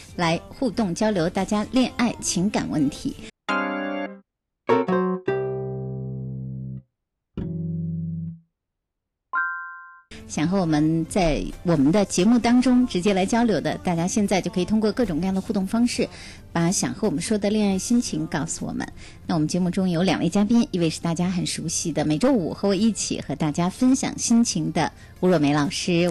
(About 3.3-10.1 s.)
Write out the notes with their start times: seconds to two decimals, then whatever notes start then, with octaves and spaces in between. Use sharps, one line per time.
3.49 G3 G#3 C4 D4 C#5 F5 F6
4.69 C4 F#4 A4 A#4 C#5
4.88 F#3 C5
5.28 C2 G4
7.37 F#2 E3
9.33 C6 F6 G6